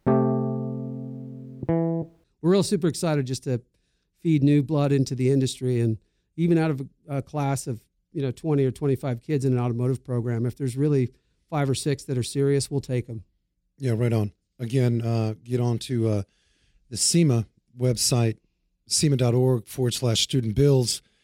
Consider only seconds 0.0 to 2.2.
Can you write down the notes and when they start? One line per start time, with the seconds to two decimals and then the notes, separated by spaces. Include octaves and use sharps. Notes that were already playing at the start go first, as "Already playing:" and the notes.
0.07 C3 A3 G4
1.69 E3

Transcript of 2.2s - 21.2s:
we're real super excited just to feed new blood into the industry, and even out of a, a class of you know twenty or twenty five kids in an automotive program, if there's really five or six that are serious, we'll take them. Yeah, right on. Again, uh, get on to uh, the SEMA website, SEMA.org forward slash student builds.